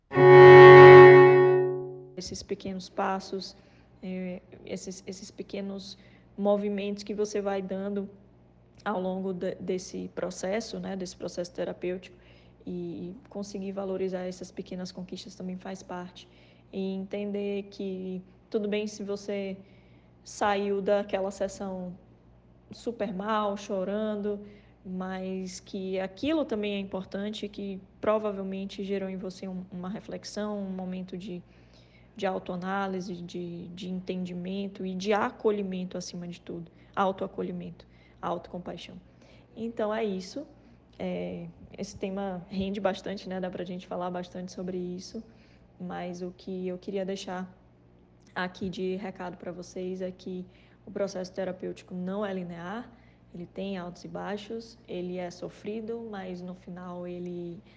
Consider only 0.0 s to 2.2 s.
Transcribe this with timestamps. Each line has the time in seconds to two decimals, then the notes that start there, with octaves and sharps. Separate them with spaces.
0.15 C#3 F#4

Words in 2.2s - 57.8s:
esses pequenos passos, é, esses, esses pequenos movimentos que você vai dando ao longo de, desse processo, né, desse processo terapêutico e conseguir valorizar essas pequenas conquistas também faz parte e entender que Tudo bem se você saiu daquela sessão super mal, chorando, mas que aquilo também é importante, que provavelmente gerou em você um, uma reflexão, um momento de, de autoanálise, de, de entendimento e de acolhimento acima de tudo, autoacolhimento, autocompaixão. Então é isso. É, esse tema rende bastante, né? Dá pra gente falar bastante sobre isso, mas o que eu queria deixar aqui de recado para vocês é que o processo terapêutico não é linear, ele tem altos e baixos, ele é sofrido, mas no final ele.